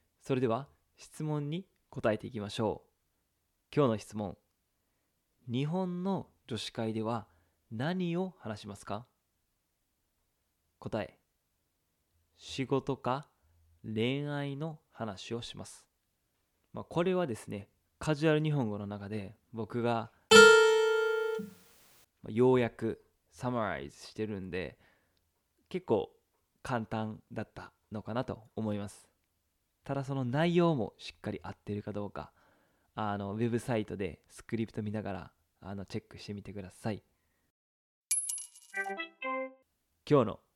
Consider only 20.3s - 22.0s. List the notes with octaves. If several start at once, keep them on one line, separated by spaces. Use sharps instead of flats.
A4 A#4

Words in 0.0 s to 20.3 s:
それでは質問に答えていきましょう今日の質問日本の女子会では何を話しますか？答え。仕事か恋愛の話をします。まあ、これはですね、カジュアル日本語の中で僕が